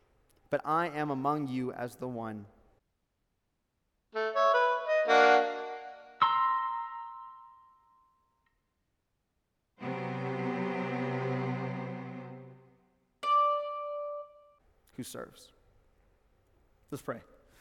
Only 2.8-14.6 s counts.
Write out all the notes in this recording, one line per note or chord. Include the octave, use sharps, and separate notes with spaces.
A3
C#5 E5
B4
D#5
A#3 D4 F#4
A#5 C6 E6
C3 F#3 B3 C5
D5